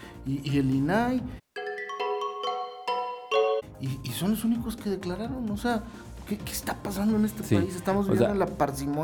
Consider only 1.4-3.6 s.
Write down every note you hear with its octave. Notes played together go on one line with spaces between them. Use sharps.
G#4 B4 F#5 G#6
A6
B6
C#6
G#4 B4 F#5 B5
C#6
B4 F#5 C#6
B4 F#5 B5
A4 C#5 F#5 C#6